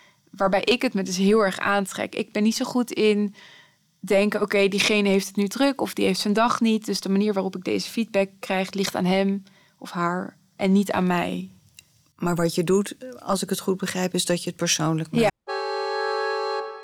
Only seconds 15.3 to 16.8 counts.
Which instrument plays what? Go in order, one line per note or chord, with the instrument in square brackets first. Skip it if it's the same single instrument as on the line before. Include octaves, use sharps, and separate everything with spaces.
[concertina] G4 A4 C#5 G#5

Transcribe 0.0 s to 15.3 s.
waarbij ik het me dus heel erg aantrek. Ik ben niet zo goed in denken, oké, diegene heeft het nu druk of die heeft zijn dag niet. Dus de manier waarop ik deze feedback krijg ligt aan hem of haar en niet aan mij. Maar wat je doet, als ik het goed begrijp, is dat je het persoonlijk Ja.